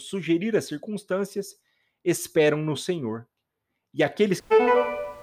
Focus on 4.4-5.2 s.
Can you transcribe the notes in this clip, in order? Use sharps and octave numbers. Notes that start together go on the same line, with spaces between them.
A4
B3
B4
D5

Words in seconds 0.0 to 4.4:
sugerir as circunstâncias, esperam no Senhor. E aqueles